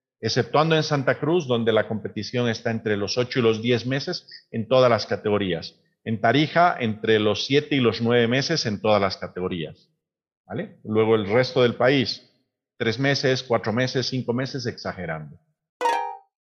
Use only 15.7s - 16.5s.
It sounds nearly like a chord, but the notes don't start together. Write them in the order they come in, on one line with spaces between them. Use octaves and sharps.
B4 A#5 G#4 G5